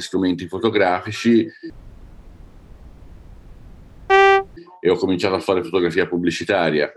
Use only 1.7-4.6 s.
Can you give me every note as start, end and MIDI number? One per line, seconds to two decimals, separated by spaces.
4.10 4.37 67